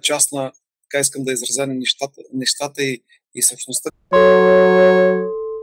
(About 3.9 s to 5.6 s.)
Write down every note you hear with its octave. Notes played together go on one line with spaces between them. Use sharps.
F#3 A4 C#5 C6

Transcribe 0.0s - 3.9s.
част на, така искам да изразя нещата, нещата и, и същността